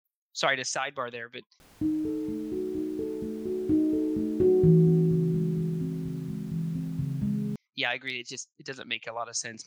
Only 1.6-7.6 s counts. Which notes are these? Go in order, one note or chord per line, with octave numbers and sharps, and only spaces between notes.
D#4
A4
A3
F#4
D#4
A4
A3
F#4
D#4
A4
A3
F#4
E3
C4
C#3
G#3
E3
C4
C#3
G#3
E3
C4
C#3
G#3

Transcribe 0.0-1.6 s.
sorry to sidebar there, but